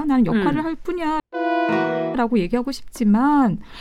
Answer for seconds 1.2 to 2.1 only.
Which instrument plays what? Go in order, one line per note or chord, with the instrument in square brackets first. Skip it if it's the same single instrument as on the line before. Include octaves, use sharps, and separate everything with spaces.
[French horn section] E4 [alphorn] F4 [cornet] B4
[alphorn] E3 [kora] A#3 F#4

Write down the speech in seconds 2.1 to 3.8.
라고 얘기하고 싶지만